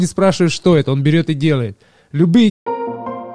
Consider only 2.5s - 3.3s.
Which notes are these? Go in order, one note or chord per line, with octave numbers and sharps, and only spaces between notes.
C4 A#4 A#5
A#2
A#2 C5 C6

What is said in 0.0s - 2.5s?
не спрашивает, что это, он берет и делает. Любые